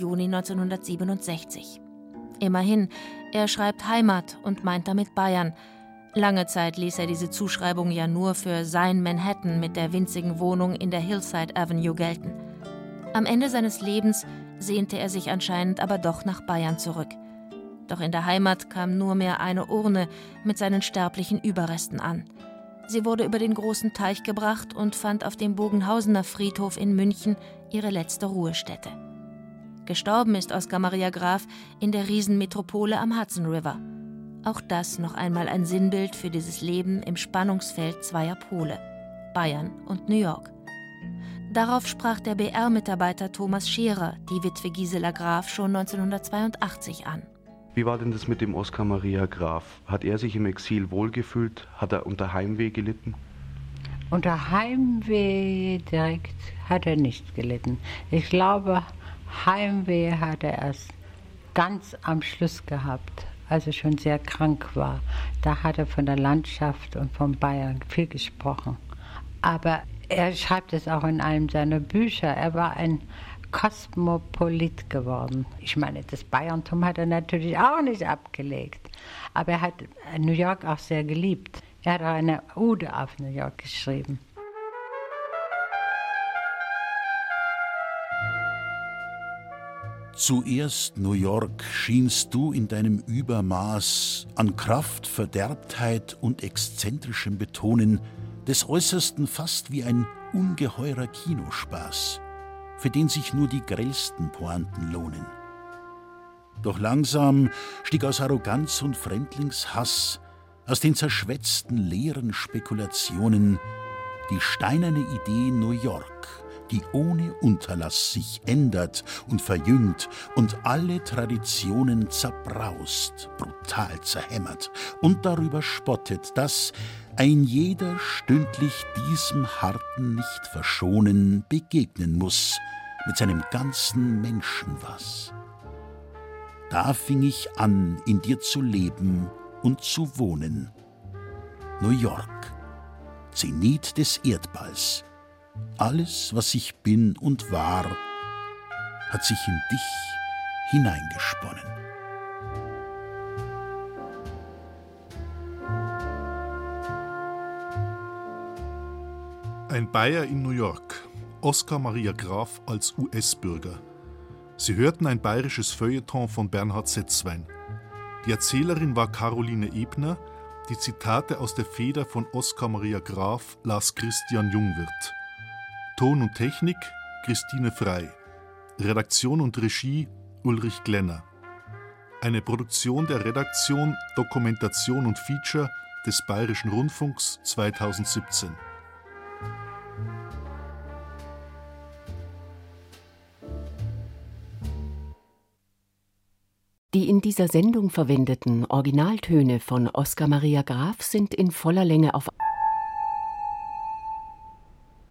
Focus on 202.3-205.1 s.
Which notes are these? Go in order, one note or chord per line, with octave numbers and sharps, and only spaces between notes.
G#5 A5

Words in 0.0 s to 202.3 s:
Juni 1967. Immerhin, er schreibt Heimat und meint damit Bayern. Lange Zeit ließ er diese Zuschreibung ja nur für sein Manhattan mit der winzigen Wohnung in der Hillside Avenue gelten. Am Ende seines Lebens sehnte er sich anscheinend aber doch nach Bayern zurück. Doch in der Heimat kam nur mehr eine Urne mit seinen sterblichen Überresten an. Sie wurde über den großen Teich gebracht und fand auf dem Bogenhausener Friedhof in München ihre letzte Ruhestätte. Gestorben ist Oskar Maria Graf in der Riesenmetropole am Hudson River. Auch das noch einmal ein Sinnbild für dieses Leben im Spannungsfeld zweier Pole, Bayern und New York. Darauf sprach der BR-Mitarbeiter Thomas Scherer die Witwe Gisela Graf schon 1982 an. Wie war denn das mit dem Oskar Maria Graf? Hat er sich im Exil wohlgefühlt? Hat er unter Heimweh gelitten? Unter Heimweh direkt hat er nicht gelitten. Ich glaube, Heimweh hat er erst ganz am Schluss gehabt, als er schon sehr krank war. Da hat er von der Landschaft und von Bayern viel gesprochen. Aber er schreibt es auch in einem seiner Bücher. Er war ein Kosmopolit geworden. Ich meine, das Bayerntum hat er natürlich auch nicht abgelegt. Aber er hat New York auch sehr geliebt. Er hat auch eine Ode auf New York geschrieben. Zuerst, New York, schienst du in deinem Übermaß an Kraft, Verderbtheit und exzentrischem Betonen des Äußersten fast wie ein ungeheurer Kinospaß für den sich nur die grellsten Pointen lohnen. Doch langsam stieg aus Arroganz und Fremdlingshass, aus den zerschwätzten leeren Spekulationen die steinerne Idee New York, die ohne Unterlass sich ändert und verjüngt und alle Traditionen zerbraust, brutal zerhämmert und darüber spottet, dass ein jeder stündlich diesem Harten nicht verschonen begegnen muss, mit seinem ganzen Menschenwas. Da fing ich an, in dir zu leben und zu wohnen. New York, Zenit des Erdballs, alles, was ich bin und war, hat sich in dich hineingesponnen. Ein Bayer in New York. Oskar Maria Graf als US-Bürger. Sie hörten ein bayerisches Feuilleton von Bernhard Setzwein. Die Erzählerin war Caroline Ebner, die Zitate aus der Feder von Oskar Maria Graf las Christian Jungwirth. Ton und Technik Christine Frei. Redaktion und Regie Ulrich Glenner. Eine Produktion der Redaktion Dokumentation und Feature des Bayerischen Rundfunks 2017. Die in dieser Sendung verwendeten Originaltöne von Oskar Maria Graf sind in voller Länge auf